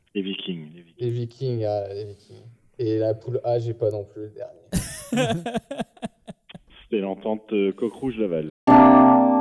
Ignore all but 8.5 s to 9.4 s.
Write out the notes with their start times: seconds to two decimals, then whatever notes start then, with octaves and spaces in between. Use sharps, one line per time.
8.67 C3 A#3 D4